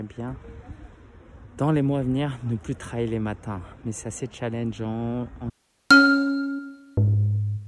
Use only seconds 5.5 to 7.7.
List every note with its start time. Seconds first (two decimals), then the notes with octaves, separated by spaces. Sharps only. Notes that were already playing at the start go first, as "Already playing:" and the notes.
5.91 C#4 F6
6.97 G#2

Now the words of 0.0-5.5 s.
bien dans les mois à venir, ne plus travailler les matins. Mais c'est assez challengeant. En